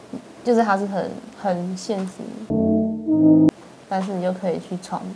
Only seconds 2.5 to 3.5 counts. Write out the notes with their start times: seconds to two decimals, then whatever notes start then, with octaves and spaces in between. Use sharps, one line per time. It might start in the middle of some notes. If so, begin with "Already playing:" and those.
Already playing: F#2 D#3 A3 D#4
3.08 A2 E3 C4 D#4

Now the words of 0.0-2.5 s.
就是它是很很现实。